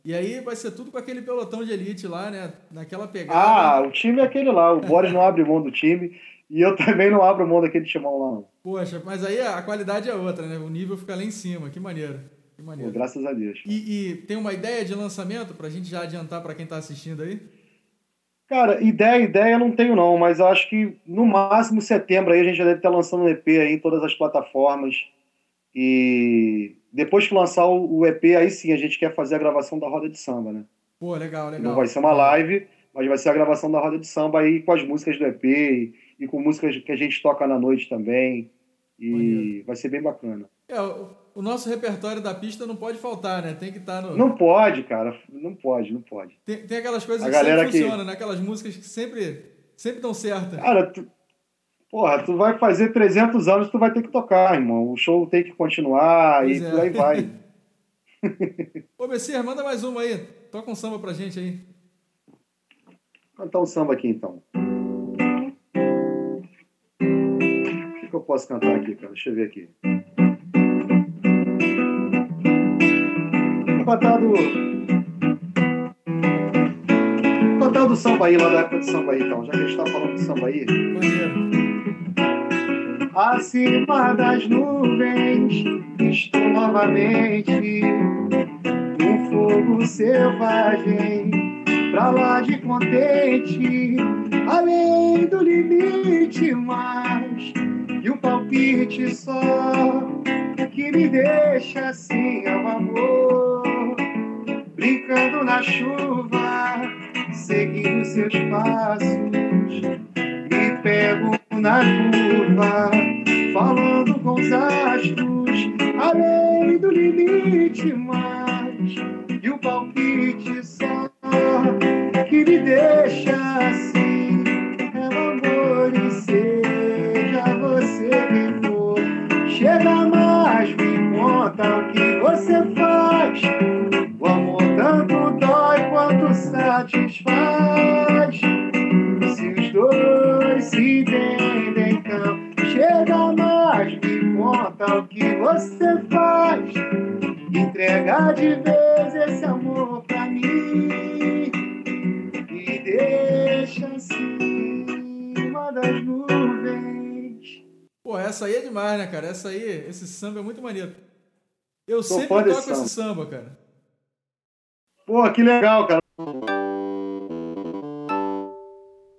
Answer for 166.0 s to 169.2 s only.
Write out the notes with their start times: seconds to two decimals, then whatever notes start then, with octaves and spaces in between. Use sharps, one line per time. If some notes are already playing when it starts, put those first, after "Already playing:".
166.18 E3
166.26 D3
166.33 C3
166.41 A2
166.47 G2 G4 D5 G5 D6 G6
167.20 G2
167.29 E2
167.55 G2
167.64 E2
167.73 G2
167.82 D3
168.09 G2 G4 D5 A5 E6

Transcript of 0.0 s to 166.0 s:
E aí vai ser tudo com aquele pelotão de elite lá, né? Naquela pegada. Ah, o time é aquele lá. O Boris não abre mão do time. E eu também não abro mão daquele timão lá, não. Poxa, mas aí a qualidade é outra, né? O nível fica lá em cima. Que maneiro. Que maneiro. Pô, graças a Deus. E, e, tem uma ideia de lançamento pra gente já adiantar para quem tá assistindo aí? Cara, ideia, ideia eu não tenho não, mas eu acho que no máximo setembro aí a gente já deve estar lançando um EP aí em todas as plataformas. E depois que lançar o EP, aí sim a gente quer fazer a gravação da roda de samba, né? Pô, legal, legal. Não vai ser uma live, mas vai ser a gravação da roda de samba aí com as músicas do EP e, e com músicas que a gente toca na noite também. E Maneiro. vai ser bem bacana. É, o, o, nosso repertório da pista não pode faltar, né? Tem que estar tá no. Não pode, cara. Não pode, não pode. Tem, tem aquelas coisas a que sempre funcionam, né? Aquelas músicas que sempre, sempre dão certo. Cara, tu, Porra, tu vai fazer 300 anos, tu vai ter que tocar, irmão. O show tem que continuar pois e é. aí vai. Ô, Messias, manda mais uma aí. Toca um samba pra gente aí. Vou cantar um samba aqui, então. O que, que eu posso cantar aqui, cara? Deixa eu ver aqui. Cantar do... Samba aí, lá da época do samba aí, então. Já que a gente tá falando do samba aí. Maneiro. Acima das nuvens estou novamente. Num fogo selvagem, pra lá de contente, além do limite, mas e um palpite só que me deixa assim, é o amor, brincando na chuva, seguindo seus passos, na curva, falando com os astros, além do limite, demais, né, cara? Essa aí, esse samba é muito maneiro. Eu sempre toco samba. esse samba, cara. Pô, que legal, cara.